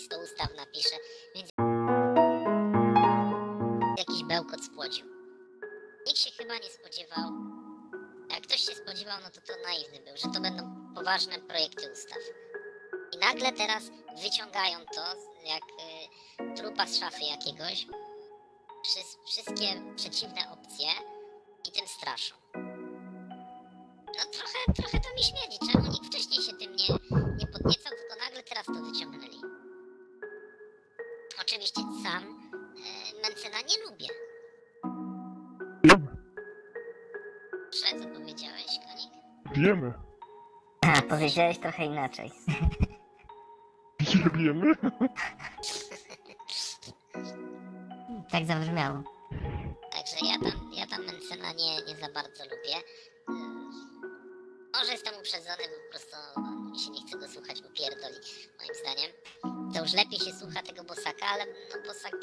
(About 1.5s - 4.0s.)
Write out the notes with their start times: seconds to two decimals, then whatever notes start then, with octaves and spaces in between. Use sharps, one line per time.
1.58 A#2
1.88 B3
2.16 E4 A#5
2.46 G#3
2.74 A#2
2.96 G#5
3.03 G#3 A#5
3.31 G#3
3.60 A#2
3.81 A#5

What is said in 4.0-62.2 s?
jakiś bełkot spłodził. Nikt się chyba nie spodziewał. Jak ktoś się spodziewał, no to to naiwny był, że to będą poważne projekty ustaw. I nagle teraz wyciągają to, jak y, trupa z szafy jakiegoś, wszystkie przeciwne opcje i tym straszą. No trochę, trochę to mi śmierdzi. Czemu nikt wcześniej się tym nie, nie podniecał, tylko nagle teraz to wyciągnęli. Oczywiście sam e, Mencena nie lubię. A, powiedziałeś trochę inaczej. Nie wiemy? Tak zabrzmiało. Także ja tam, ja tam Mencena nie, nie za bardzo lubię. E, Może jestem uprzedzony, bo po prostu mi się nie chce go słuchać, bo pierdoli, moim zdaniem. To już lepiej się słucha tego Bosaka, ale no Bosak